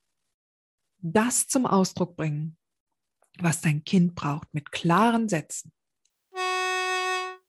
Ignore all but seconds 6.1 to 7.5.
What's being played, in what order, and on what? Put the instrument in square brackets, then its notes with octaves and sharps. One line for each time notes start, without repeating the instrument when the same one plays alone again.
[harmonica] F#4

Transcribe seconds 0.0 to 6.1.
das zum Ausdruck bringen, was dein Kind braucht, mit klaren Sätzen?